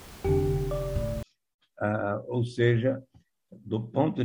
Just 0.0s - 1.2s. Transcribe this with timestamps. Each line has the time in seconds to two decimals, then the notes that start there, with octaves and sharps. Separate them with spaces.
0.24 F1 D3 G4
0.71 D5
0.95 A2